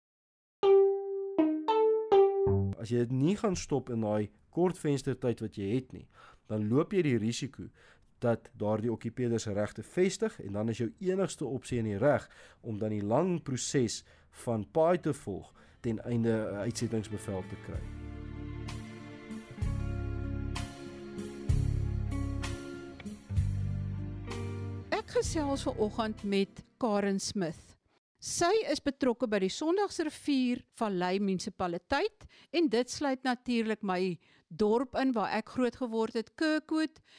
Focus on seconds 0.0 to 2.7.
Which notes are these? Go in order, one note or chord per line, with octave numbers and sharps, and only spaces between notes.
G4
D#4
A4
G4
G2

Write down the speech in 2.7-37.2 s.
As jy dit nie gaan stop in daai kort venstertyd wat jy het nie, dan loop jy die risiko dat daardie okkupeerder se regte vestig en dan is jou enigste opsie in die reg om dan die lang proses van paai te volg ten einde 'n uitsettingsbevel te kry. Ek gesels vanoggend met Karen Smith. Sy is betrokke by die Sondagsrivier Vallei munisipaliteit en dit sluit natuurlik my dorp in waar ek groot geword het, Kirkwood